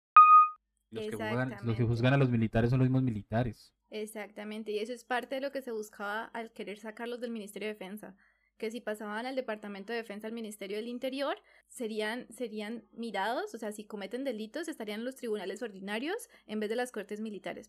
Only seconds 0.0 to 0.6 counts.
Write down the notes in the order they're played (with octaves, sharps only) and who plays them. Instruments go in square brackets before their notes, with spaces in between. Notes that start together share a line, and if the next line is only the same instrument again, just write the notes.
[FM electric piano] D#6